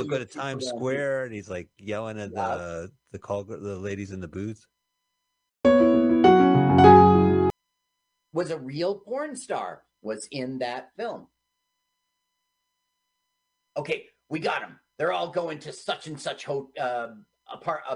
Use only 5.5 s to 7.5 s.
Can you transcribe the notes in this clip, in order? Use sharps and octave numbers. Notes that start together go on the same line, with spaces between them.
B3 C#5
E4
B3
E4
F#3 F#4 F#5
C#4
C#3
F#2
F#5
F#3 G#4 G#5
F#3
E4
F#3